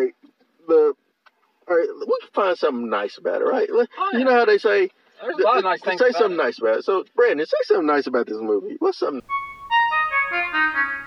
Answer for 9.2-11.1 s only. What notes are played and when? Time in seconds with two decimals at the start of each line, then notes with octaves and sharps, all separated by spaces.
9.30 C#6
9.71 A#5
9.92 D#5
10.12 C#5
10.32 F4
10.53 D#4
10.75 C#4